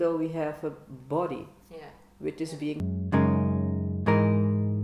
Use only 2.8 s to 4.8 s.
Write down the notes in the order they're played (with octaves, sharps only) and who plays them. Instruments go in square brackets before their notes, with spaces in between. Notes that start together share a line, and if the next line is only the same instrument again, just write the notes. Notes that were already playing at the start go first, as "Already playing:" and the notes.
Already playing: [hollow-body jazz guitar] F#2 G#3
F#2 C#3 G#3 D#4 A#4
G#2 E3 G#3 D#4 A#4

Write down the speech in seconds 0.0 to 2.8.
though we have a body Yeah. which is Yeah. being